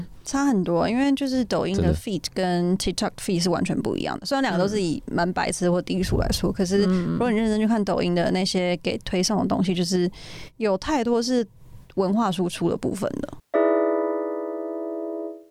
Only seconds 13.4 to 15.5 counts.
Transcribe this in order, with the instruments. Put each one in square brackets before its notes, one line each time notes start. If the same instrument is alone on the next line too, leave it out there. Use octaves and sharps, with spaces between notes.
[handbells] D#4 E4 G#4 B4 D5 E5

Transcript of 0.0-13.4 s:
差很多，因为就是抖音的。feed 跟 TikTok feed 是完全不一样的，虽然两个都是以蛮白痴或低俗来说，可是嗯。如果你认真去看抖音的那些给推送的东西，就是有太多是文化输出的部分的。